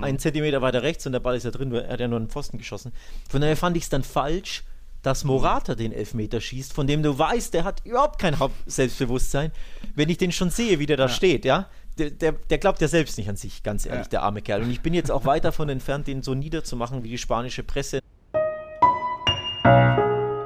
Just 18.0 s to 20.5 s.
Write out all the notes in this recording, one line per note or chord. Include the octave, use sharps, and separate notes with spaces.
D#5
B5
F7
B1
G#4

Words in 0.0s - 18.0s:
Ein Zentimeter weiter rechts und der Ball ist ja drin. Er hat ja nur einen Pfosten geschossen. Von daher fand ich es dann falsch, dass Morata den Elfmeter schießt, von dem du weißt, der hat überhaupt kein Selbstbewusstsein. Wenn ich den schon sehe, wie der da ja. steht, ja, der, der, der, glaubt ja selbst nicht an sich, ganz ehrlich, ja. der arme Kerl. Und ich bin jetzt auch weit davon entfernt, den so niederzumachen wie die spanische Presse,